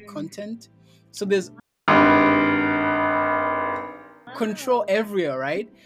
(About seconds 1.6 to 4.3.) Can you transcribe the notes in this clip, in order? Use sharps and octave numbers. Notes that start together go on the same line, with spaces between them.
G#1 G2